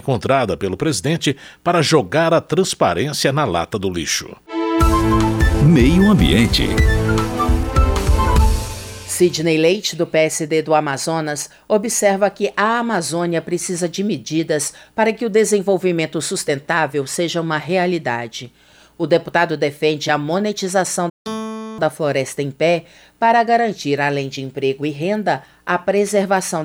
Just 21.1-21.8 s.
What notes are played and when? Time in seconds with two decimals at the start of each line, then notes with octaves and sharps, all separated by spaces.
21.26 A3